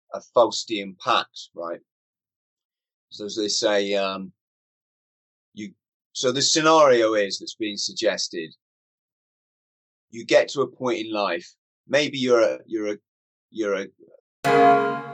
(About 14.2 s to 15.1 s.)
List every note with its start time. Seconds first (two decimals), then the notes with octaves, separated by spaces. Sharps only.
14.44 C#3 G#3 A#3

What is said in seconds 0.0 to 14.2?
a Faustian pact, right? So as they say, um, you, so the scenario is that's being suggested. You get to a point in life, maybe you're a, you're a, you're a,